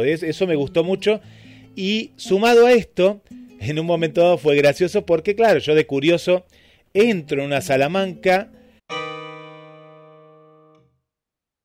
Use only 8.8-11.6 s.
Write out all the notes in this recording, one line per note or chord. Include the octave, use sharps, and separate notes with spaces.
D#3 D4 B4 D#5 G5 B5